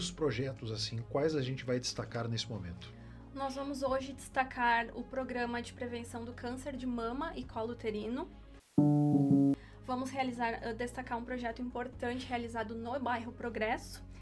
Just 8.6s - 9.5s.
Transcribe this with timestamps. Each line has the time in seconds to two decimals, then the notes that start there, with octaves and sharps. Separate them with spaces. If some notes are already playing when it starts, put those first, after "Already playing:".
8.78 D3
9.13 C#3
9.30 C#3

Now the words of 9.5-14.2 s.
Vamos realizar, eh, destacar um projeto importante realizado no bairro Progresso.